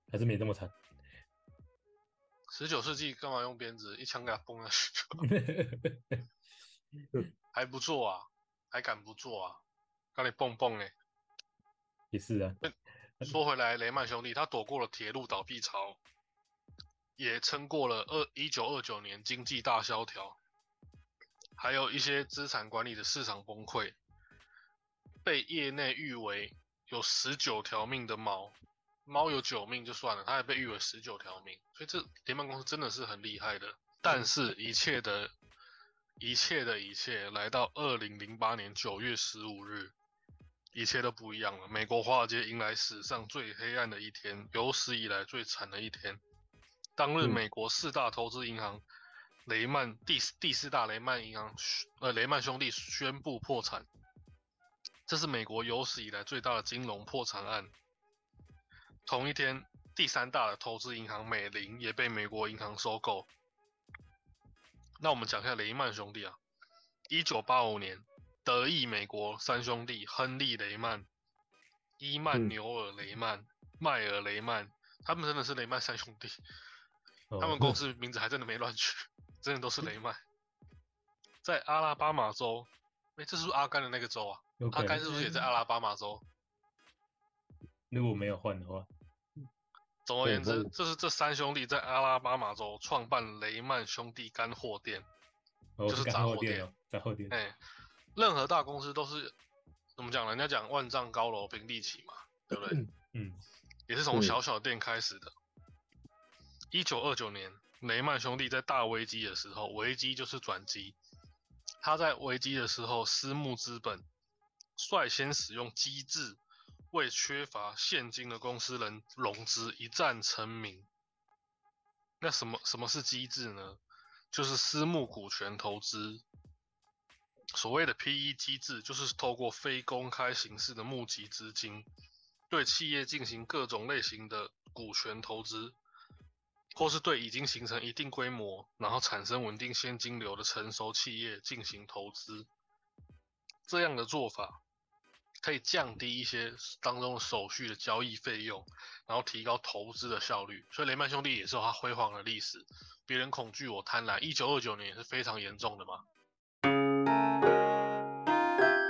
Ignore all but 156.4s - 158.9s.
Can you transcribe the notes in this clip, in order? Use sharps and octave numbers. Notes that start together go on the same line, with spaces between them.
C#3 G#4
A3 A#4 G#5
G#3 C#4 F#4 G#4 A#4
D#4 F4
G4 E5 G6 G#6